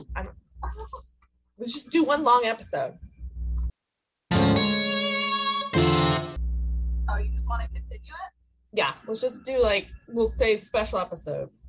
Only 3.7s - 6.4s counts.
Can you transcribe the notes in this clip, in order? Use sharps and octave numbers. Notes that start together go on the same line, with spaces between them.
D2 G#2 F3 C#4
G#3 C#5
E2 D3 F4 C5 E5